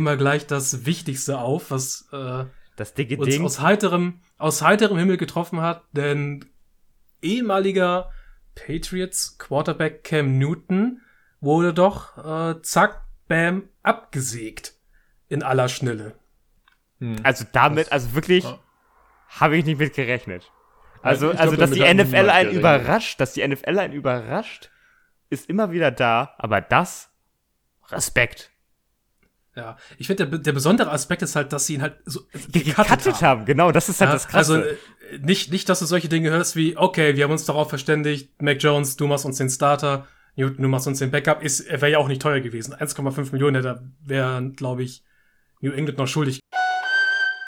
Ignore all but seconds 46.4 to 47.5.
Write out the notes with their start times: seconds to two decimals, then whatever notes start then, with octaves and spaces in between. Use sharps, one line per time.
46.54 F#5
46.86 G6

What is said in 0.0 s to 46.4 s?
mal gleich das Wichtigste auf, was äh, Das dicke uns Ding. aus heiterem, aus heiterem Himmel getroffen hat, denn ehemaliger Patriots Quarterback Cam Newton wurde doch äh, zack, bam, abgesägt in aller Schnelle. Hm. Also damit, also wirklich, Ja. habe ich nicht mit gerechnet. Also, ich glaub, also dass die NFL einen gerechnet. überrascht, dass die NFL einen überrascht, ist immer wieder da, aber das, Respekt. Ja, ich finde, der, der besondere Aspekt ist halt, dass sie ihn halt so Ge- Gecuttet haben. genau, das ist halt Ja, das Krasse. Also äh, nicht, nicht, dass du solche Dinge hörst wie, okay, wir haben uns darauf verständigt, Mac Jones, du machst uns den Starter, Newton, du machst uns den Backup, ist, er wäre ja auch nicht teuer gewesen. 1,5 Millionen, da wäre, glaube ich, New England noch schuldig